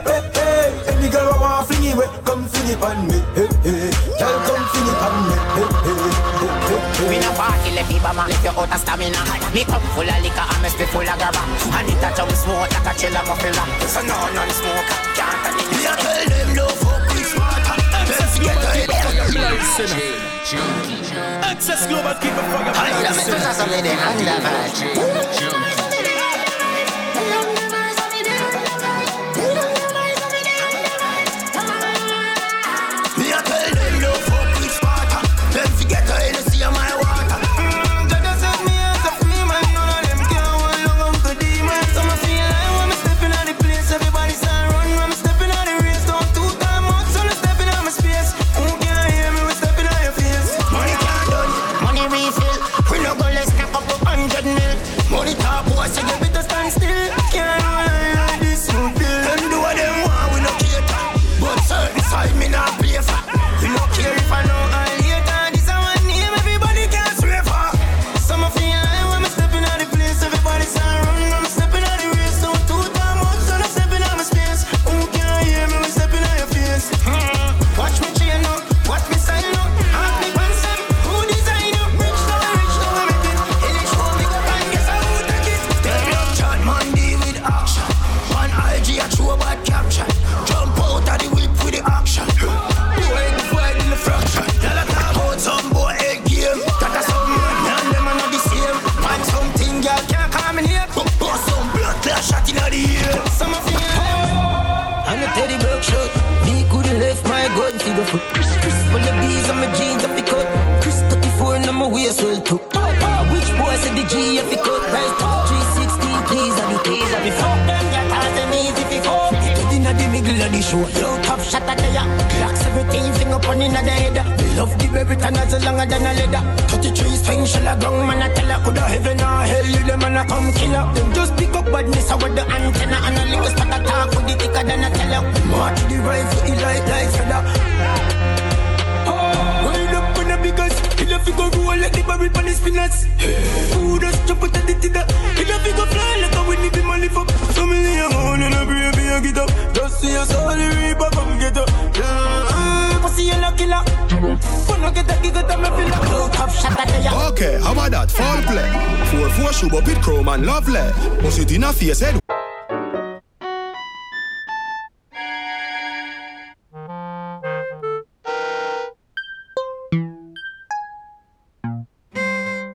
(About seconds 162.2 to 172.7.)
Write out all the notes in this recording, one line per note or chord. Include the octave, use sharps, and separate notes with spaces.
G#4 A#4 C5 D#5 E5 A5
G3 D4 D#4 F#4 A4 C#5
F#3 D#5
F#4
B5
A6
A5
D4 F#5 A#5 G#6 C7 D7
D#3
F3
D#3 C5
D#3
D3 A4
A#4 B4 G5
G6
C5
E3
G6
G#5
A#2
G3 C5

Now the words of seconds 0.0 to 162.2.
hey, hey. Any girl who want fling it, come fling it on me, hey, hey. Girl, come fling it on me, hey, hey, hey, hey. We no party, let people man, if you out of stamina Me cup full of liquor, and me spit full of grabber. And it a jump smoke like a chiller muffler So no non-smoker can't turn it Me. A tell them no fuck with smarter Let's get to it Access Global, keep it fucking Ay, la me toca sobre de anda, Me show. Low top shot at the ya. Clocks everything, finger pun in the head. We Love the baby tan as longer than a leather. 33 swing, shell a gong, man, I tell her, coulda heaven or hell, you them man, I come killer. Them just pick up badness, I with the antenna, and a little start a talk with the thicker than a teller. March the rifle, it like, like feather. Wind up on the biggest, in a figure roll like the barrel pan the spinners. Food us jump out of the tidda. In a figure fly like a winnie be my lift up. So many a moan and a baby a get up. Just see the reaper come get up. Pussy get at the. Okay, how about that? Fall play. Four four shoe up it chrome and lovely. Bust it in a face head